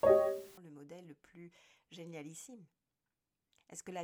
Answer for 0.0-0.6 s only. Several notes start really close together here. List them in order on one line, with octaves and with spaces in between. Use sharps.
C#5 D#5 G4